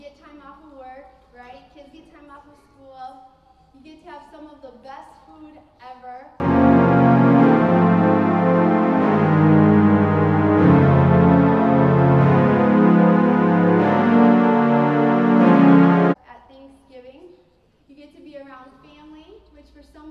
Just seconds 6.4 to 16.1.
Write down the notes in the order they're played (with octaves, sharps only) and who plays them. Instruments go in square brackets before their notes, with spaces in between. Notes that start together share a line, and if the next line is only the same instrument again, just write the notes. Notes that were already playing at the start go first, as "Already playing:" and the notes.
Already playing: [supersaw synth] E2 C3 F3 A#3 C#4
G#2 F3 A3 C4
G2 D#3 G#3
F2 C#3 F3 A3
G#2 F3 G#3 B3
D3 F#3 A#3 D4
D3 F3 G#3 C#4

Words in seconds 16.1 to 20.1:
at Thanksgiving. You get to be around family, which for some